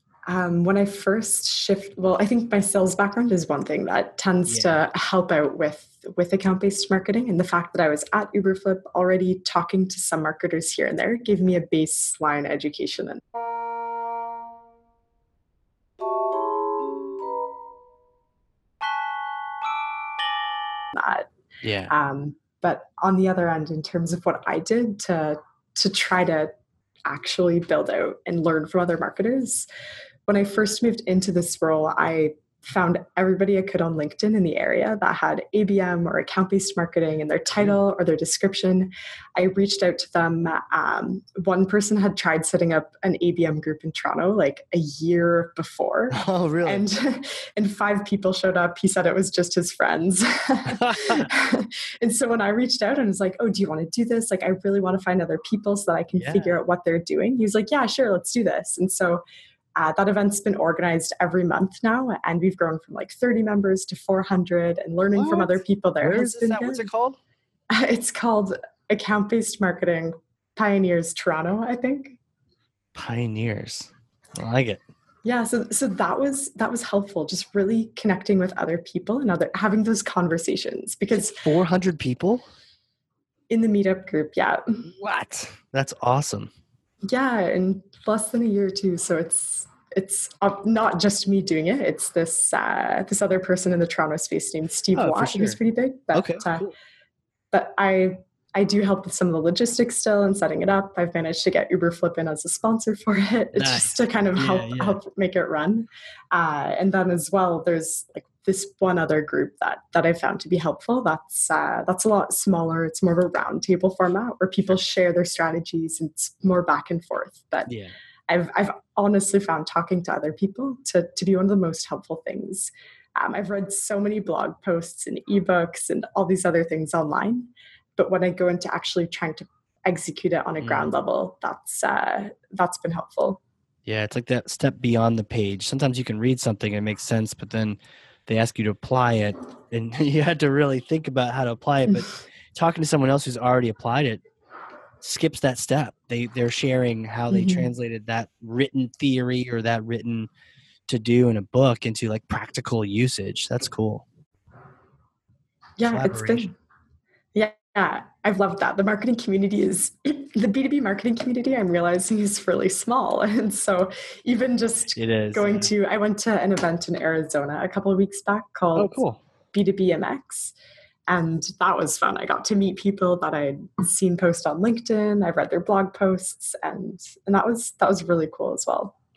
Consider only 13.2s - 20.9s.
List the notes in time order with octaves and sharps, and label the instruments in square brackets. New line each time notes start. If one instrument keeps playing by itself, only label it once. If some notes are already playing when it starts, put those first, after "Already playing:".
[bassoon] A#3
[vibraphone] F#4 G4 D#5 E5 A5 C#6
E4 G#4 C#5 A5 B5 C6
C#4 G4
B4 D#5 A#5 B5
[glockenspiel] G#5 A5 C#6 F#6 B6 G7
A5 D6 E6 D7
G#5 D6 A6 A#6 F#7 G7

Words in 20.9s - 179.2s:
that. Yeah. Um, but on the other end, in terms of what I did to to try to actually build out and learn from other marketers. When I first moved into this role, I found everybody I could on LinkedIn in the area that had ABM or account based marketing in their title or their description. I reached out to them. Um, one person had tried setting up an ABM group in Toronto like a year before. Oh, really? And, and five people showed up. He said it was just his friends. and so when I reached out and was like, oh, do you want to do this? Like, I really want to find other people so that I can yeah. figure out what they're doing. He was like, yeah, sure, let's do this. And so uh, that event's been organized every month now, and we've grown from like 30 members to 400 and learning what? from other people there. Where is that? Good. What's it called? It's called Account Based Marketing Pioneers Toronto, I think. Pioneers. I like it. yeah so so that was that was helpful just really connecting with other people and other having those conversations because 400 people in the meetup group yeah what that's awesome yeah in less than a year too so it's it's uh, not just me doing it it's this uh, this other person in the toronto space named steve oh, watt sure. who's pretty big but, okay, uh, cool. but i I do help with some of the logistics still and setting it up. I've managed to get Uberflip in as a sponsor for it, nice. just to kind of yeah, help yeah. help make it run. Uh, and then as well, there's like this one other group that that I found to be helpful. That's uh, that's a lot smaller. It's more of a roundtable format where people share their strategies and it's more back and forth. But yeah. I've I've honestly found talking to other people to to be one of the most helpful things. Um, I've read so many blog posts and ebooks and all these other things online but when I go into actually trying to execute it on a mm. ground level, that's uh, that's been helpful. Yeah, it's like that step beyond the page. Sometimes you can read something and it makes sense, but then they ask you to apply it, and you had to really think about how to apply it. But talking to someone else who's already applied it skips that step. They they're sharing how they mm-hmm. translated that written theory or that written to do in a book into like practical usage. That's cool. Yeah, it's been yeah, I've loved that. The marketing community is the B2B marketing community I'm realizing is really small. And so even just it is, going to I went to an event in Arizona a couple of weeks back oh, called oh, cool. B2BMX. And that was fun. I got to meet people that I'd seen post on LinkedIn. I've read their blog posts and and that was that was really cool as well.